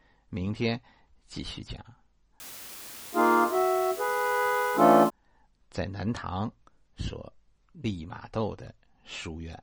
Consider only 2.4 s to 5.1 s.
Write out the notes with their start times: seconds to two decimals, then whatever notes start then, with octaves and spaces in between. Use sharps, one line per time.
3.15 A#3 D#4 F4 G#4 F5
3.52 F#4 E5
3.98 G#4 B4
4.77 E3 A3 C#4 D4 F4 A4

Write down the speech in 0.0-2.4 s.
明天继续讲，